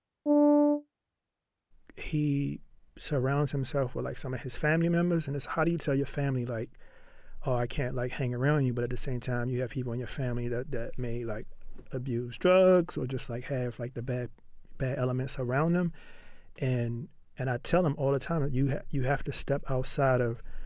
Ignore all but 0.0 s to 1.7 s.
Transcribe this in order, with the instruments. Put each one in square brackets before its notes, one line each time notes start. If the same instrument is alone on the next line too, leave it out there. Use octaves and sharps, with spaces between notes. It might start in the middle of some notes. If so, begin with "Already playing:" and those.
[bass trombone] D4